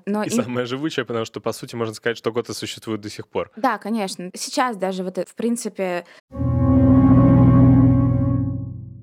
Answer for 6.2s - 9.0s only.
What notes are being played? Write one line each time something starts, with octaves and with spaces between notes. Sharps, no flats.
B1 E2 G2 C4 C#4